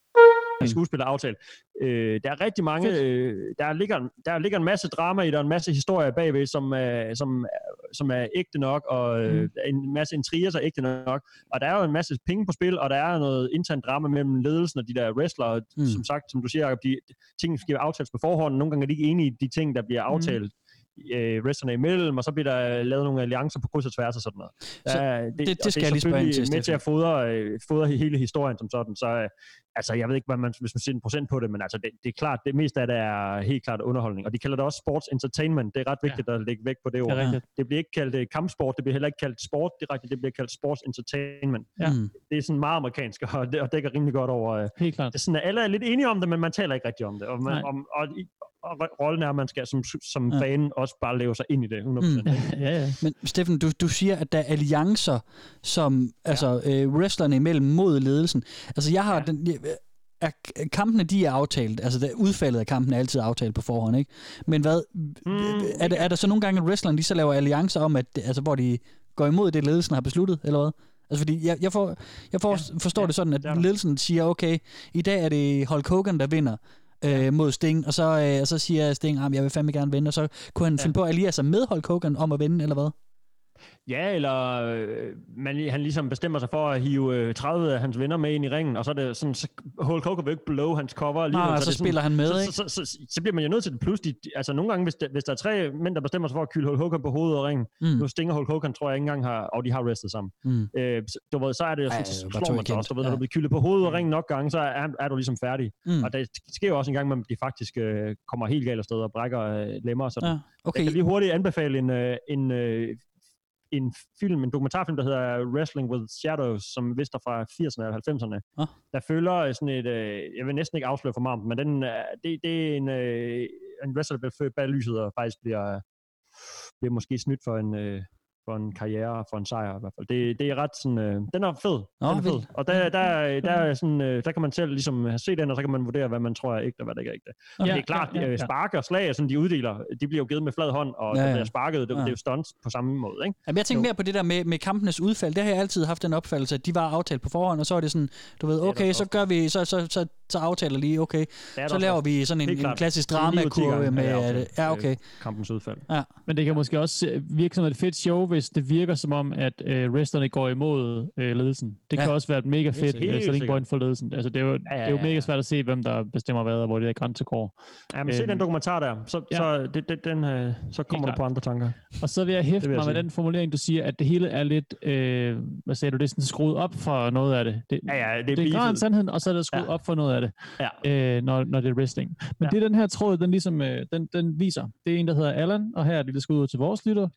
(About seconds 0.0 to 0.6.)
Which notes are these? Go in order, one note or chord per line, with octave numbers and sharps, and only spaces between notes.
A#4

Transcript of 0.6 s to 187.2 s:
er skuespiller aftalt. Øh, der er rigtig mange, øh, der, ligger, der ligger en masse drama i det, og en masse historier bagved, som, øh, som, som er ægte nok, og øh, Mm. en masse intriger, så er ægte nok. Og der er jo en masse penge på spil, og der er noget internt drama mellem ledelsen og de der wrestlere. Mm. Som sagt, som du siger, Jacob, de ting skal aftales på forhånd. Nogle gange er de ikke enige i de ting, der bliver aftalt. Mm øh, wrestlerne imellem, og så bliver der lavet nogle alliancer på kryds og tværs og sådan noget. Så Der, det- det og skal jeg lige spørge ind til, med til at fodre, øh, fodre hele historien som sådan. Så øh, altså, jeg ved ikke, hvad man, hvis man sætter en procent på det, men altså, det, det er klart, det meste af det er helt klart underholdning. Og de kalder det også sports entertainment. Det er ret vigtigt ja. at lægge vægt på det Det ord. er rigtigt. Det bliver ikke kaldt øh, kampsport, det bliver heller ikke kaldt sport direkte, det bliver kaldt sports entertainment. Ja. Mm. Det er sådan meget amerikansk, og, det, og dækker rimelig godt over... Øh, Helt klart. det er sådan, at alle er lidt enige om det, men man taler ikke rigtig om det. Og, man, Nej. om, og, og rollen er, at man skal som, som Ja. ja. fan også bare leve sig ind i det 100%. Mm. Ja, ja. Men Steffen, du, du siger, at der er alliancer, som altså øh, wrestlerne imellem mod ledelsen. Altså jeg har ja. den... Er, kampene, de er aftalt. Altså det, udfaldet af kampen er altid aftalt på forhånd, ikke? Men hvad... Mm. Er, der, er der så nogle gange, at wrestlerne de så laver alliancer om, at, altså, hvor de går imod det, ledelsen har besluttet, eller hvad? Altså fordi jeg, jeg, får, jeg får, ja. forstår ja, det sådan, at det ledelsen siger, okay, i dag er det Hulk Hogan, der vinder øh, mod Sting, og så, øh, og så siger Sting, at jeg vil fandme gerne vinde, og så kunne han ja. finde på at alliere sig med Hulk Hogan om at vinde, eller hvad? Ja, eller øh, man, han ligesom bestemmer sig for at hive øh, 30 af hans venner med ind i ringen, og så er det sådan, så Hulk Hogan vil ikke blow hans cover alligevel. Nej, er så det spiller han med, så, ikke? så, så, så, så, bliver man jo nødt til det pludselig. Altså nogle gange, hvis der, hvis der er tre mænd, der bestemmer sig for at kylde Hulk Hogan på hovedet og ringen, Mm. nu stinger Hulk Hogan, tror jeg ikke engang har, og de har wrestet sammen. Mm. Øh, så- du ved, så er det jo sådan, så slår man sig også. Du ved, når Ja. du bliver kyldet på hovedet og ringen nok gange, så er, er du ligesom færdig. Mm. Og det sker jo også en gang, at de faktisk øh, kommer helt galt afsted og brækker øh, lemmer og sådan. Ja, okay. Jeg kan lige hurtigt anbefale en, øh, en, øh, en film, en dokumentarfilm, der hedder Wrestling with Shadows, som vist er fra 80'erne eller 90'erne. Ah. Der følger øh, sådan et, øh, jeg vil næsten ikke afsløre for meget, men den, øh, det, det er en, øh, en wrestler, der bliver født bag lyset og faktisk bliver, bliver måske snydt for en, øh, for en karriere, for en sejr i hvert fald. Det, det er ret sådan, øh, den er fed. Nå, den er fed. Og der, der, der, er sådan, øh, der kan man selv ligesom se den, og så kan man vurdere, hvad man tror er ægte, og hvad der ikke er ægte. Ja, det er klart, ja, ja, ja. spark og slag, som de uddeler, de bliver jo givet med flad hånd, og Ja, ja, der bliver sparket, det, Ja. det er jo stunts på samme måde, ikke? Jamen, jeg tænker mere på det der med, med kampenes udfald. Det har jeg altid haft den opfattelse, at de var aftalt på forhånd, og så er det sådan, du ved, okay, så gør vi, så, så, så, så aftaler lige, okay, så laver vi sådan en, en klassisk dramakurve med, er aftalt, ja, okay. øh, Kampens udfald. Ja. Men det kan måske også øh, virke som et fedt show, hvis det virker som om, at øh, wrestlerne går imod øh, ledelsen. Det Ja. kan også være et mega fedt øh, selling point for ledelsen. Altså, det er jo, ja, ja, ja, det er jo ja, mega ja. svært at se, hvem der bestemmer hvad, og hvor det der grænse går. Ja, men se Øhm, den dokumentar der, så, ja. så, det, det, den, øh, så kommer du på andre tanker. Og så vil jeg hæfte mig med den formulering, du siger, at det hele er lidt, øh, hvad sagde du, det er sådan skruet op for noget af det. Det, Ja, ja, det er det er grad beefet. en sandhed, og så er det skruet ja. Ja. op for noget af det, Ja. øh, når, når det er wrestling. Men ja. Det den her tråd, den ligesom, øh, den, den viser, det er en, der hedder Allan, og her er det lidt skud ud til vores lytter.